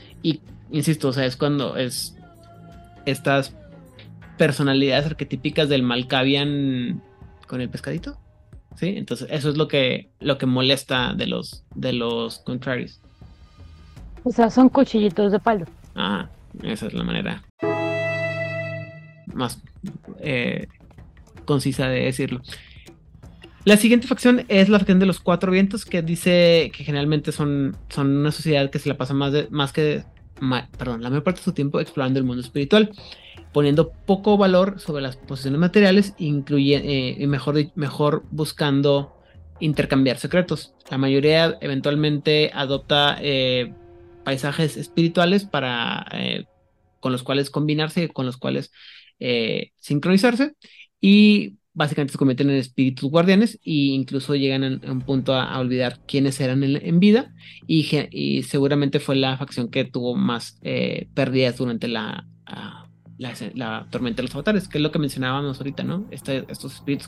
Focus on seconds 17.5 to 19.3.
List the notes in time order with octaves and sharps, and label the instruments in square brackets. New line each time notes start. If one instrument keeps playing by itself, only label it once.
[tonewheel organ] A2 D#3 [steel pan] E4 G#4 [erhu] E5